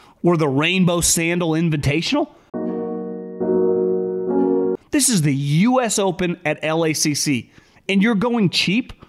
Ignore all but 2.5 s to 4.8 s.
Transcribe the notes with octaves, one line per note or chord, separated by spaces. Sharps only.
F#3 A#3 D#4 F#4
F#3 A#3 D#4 F#4
F#3 A#3 C#4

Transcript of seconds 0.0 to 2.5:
or the Rainbow Sandal Invitational.